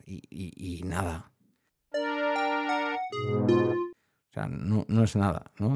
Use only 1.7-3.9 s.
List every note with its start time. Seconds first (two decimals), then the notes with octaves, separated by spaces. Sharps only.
1.94 D4 A#4 D5
2.36 G5
2.69 F#5
3.12 G#2 B2 G#4
3.48 F4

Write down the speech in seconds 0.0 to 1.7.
y, nada.